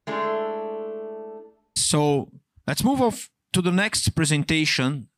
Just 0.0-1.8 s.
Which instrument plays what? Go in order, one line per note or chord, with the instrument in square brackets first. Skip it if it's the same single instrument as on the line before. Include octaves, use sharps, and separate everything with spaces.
[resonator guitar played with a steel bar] G#3 A3 D4 E4